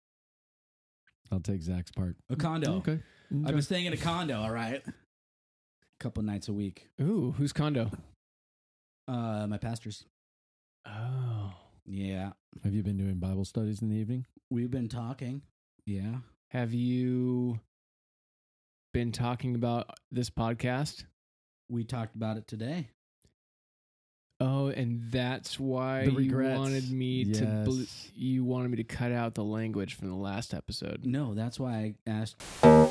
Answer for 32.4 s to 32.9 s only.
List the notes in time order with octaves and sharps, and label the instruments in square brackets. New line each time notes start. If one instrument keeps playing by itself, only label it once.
[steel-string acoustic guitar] D#2